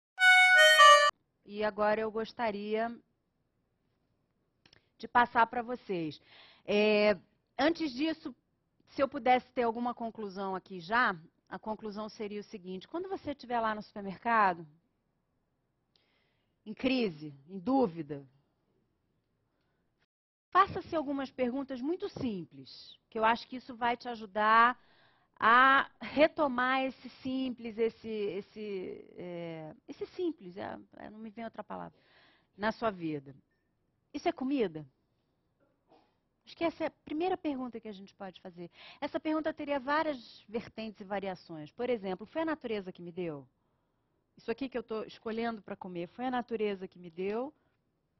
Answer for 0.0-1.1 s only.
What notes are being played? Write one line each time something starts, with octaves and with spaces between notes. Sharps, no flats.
F#5
D#5
D5